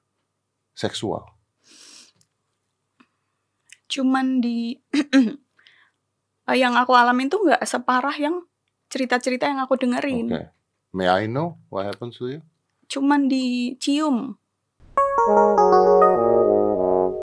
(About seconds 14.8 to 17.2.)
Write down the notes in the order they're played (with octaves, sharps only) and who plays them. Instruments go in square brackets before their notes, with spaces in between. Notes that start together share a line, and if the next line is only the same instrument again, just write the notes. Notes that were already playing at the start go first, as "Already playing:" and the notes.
[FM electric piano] C#5
A#4
[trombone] G#3
[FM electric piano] A#4
[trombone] F#3 [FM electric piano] G#4
[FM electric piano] F#4
G#4
D#5
[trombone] A#2
G#2
F#2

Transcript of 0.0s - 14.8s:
Seksual? cuman di eh, yang aku alamin tuh nggak separah yang cerita-cerita yang aku dengerin May I know what happens to you? cuman dicium